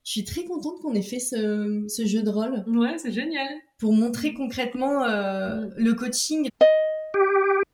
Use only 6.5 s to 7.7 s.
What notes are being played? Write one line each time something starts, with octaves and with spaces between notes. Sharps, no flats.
D#5
G4